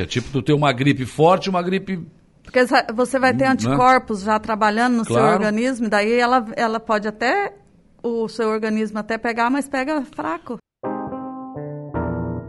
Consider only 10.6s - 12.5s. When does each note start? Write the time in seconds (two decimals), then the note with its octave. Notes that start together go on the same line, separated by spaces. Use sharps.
10.83 G#3 C4 D#4 G4 C5
11.12 C4
11.56 D3
11.94 A#1 E2 D4 E4 A#4 A#5